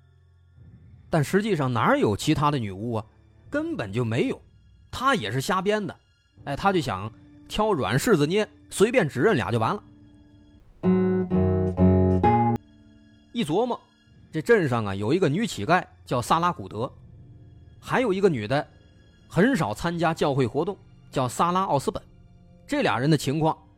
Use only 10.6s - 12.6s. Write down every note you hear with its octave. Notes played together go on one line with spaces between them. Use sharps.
G#2 F#3
F#2 D#3 F#3
F#2 C#3 F#3
A#2 G#3 G#4